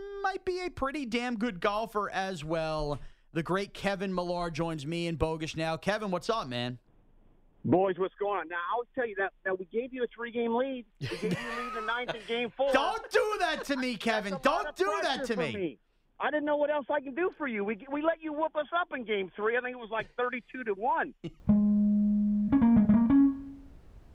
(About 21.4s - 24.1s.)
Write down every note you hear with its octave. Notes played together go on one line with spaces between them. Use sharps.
G#3
C#4
A#3
G#3
G#3
A#3
C#4